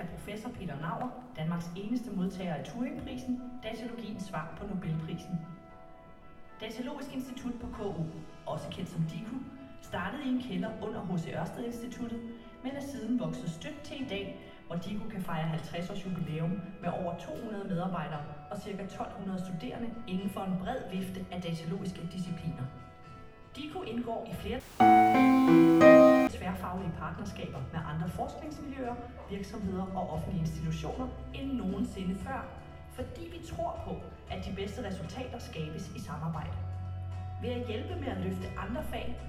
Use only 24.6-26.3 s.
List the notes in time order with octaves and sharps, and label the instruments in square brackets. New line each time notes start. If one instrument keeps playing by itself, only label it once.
[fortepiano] A2 [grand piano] F#5
[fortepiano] C4
E3
[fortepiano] C4 [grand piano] D#5